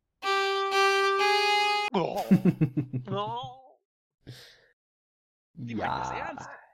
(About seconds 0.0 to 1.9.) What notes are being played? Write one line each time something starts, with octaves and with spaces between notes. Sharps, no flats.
G4
G4
G#4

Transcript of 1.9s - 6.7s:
Oh. oh. Die ja. das ernst.